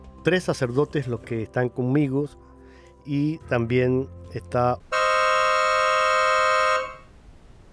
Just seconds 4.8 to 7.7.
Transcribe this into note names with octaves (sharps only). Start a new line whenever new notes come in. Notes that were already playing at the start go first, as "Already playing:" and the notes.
C5 D#5 C#6 E6 F6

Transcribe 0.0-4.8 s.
tres sacerdotes los que están conmigo y también está